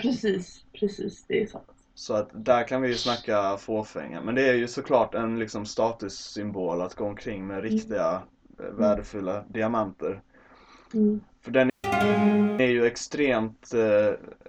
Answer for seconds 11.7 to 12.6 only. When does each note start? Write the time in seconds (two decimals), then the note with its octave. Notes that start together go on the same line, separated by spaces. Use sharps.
11.84 G4
11.92 F4
12.00 G#3